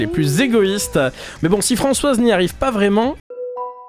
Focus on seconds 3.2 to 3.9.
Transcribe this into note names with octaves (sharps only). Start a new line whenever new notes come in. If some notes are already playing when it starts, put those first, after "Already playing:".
B4
F#5 B5